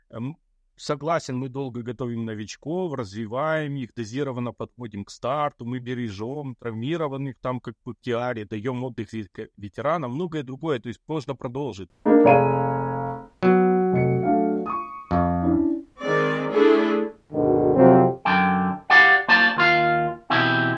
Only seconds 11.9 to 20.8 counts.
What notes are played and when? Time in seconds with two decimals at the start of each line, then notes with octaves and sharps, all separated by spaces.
12.05 A#3 D4 D#4
12.24 F1 G#3 C#5 F5 D#7
13.43 F#3 B3
13.92 F1 D#5 C#7
14.23 A3 D4 F5
14.66 C#6 D#6
15.11 F2
15.41 C#4 D4 E4
15.99 D#3 G#3 C4 D5
16.50 A3 D4 E4 G#4 A4
17.33 D2 G#2 B2 D3 D#3
17.75 F2 C3 F3 F#3 C4
18.25 F#2 D3 G5
18.90 G4 D5 F5 F#5
19.28 A#3 C5 D5 A5
19.57 D#2 F4 F5
20.30 B2 E3 C4 E4 G4